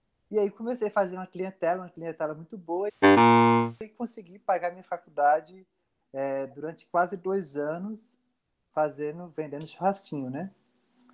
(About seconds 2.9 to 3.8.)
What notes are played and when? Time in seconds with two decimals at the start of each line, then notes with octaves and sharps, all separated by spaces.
3.02 G2
3.17 A#2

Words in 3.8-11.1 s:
e consegui pagar minha faculdade é, durante quase dois anos fazendo, vendendo churrasquinho, né?